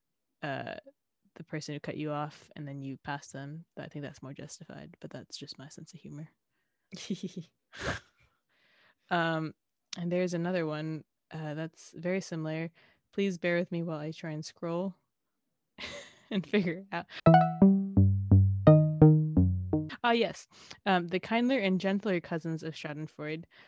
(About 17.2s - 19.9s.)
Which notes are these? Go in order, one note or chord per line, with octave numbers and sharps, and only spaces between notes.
E3 E5
F#5
E5
G3
G2
G2
D#3 D#5
D#3
F#2
D#3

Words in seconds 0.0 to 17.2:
uh the person who cut you off and then you pass them, I think that's more justified. But that's just my sense of humor. Um, and there's another one uh, that's very similar. Please bear with me while I try and scroll and figure it out.